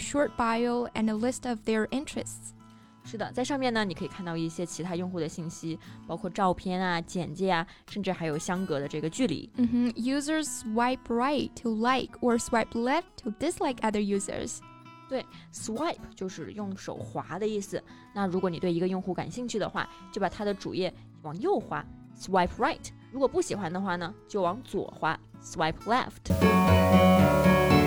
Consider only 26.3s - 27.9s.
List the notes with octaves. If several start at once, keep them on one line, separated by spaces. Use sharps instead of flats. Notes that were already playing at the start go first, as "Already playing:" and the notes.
Already playing: F#2
F#3 A4
F#2 B4
F#3
D2
F#3
D3 A4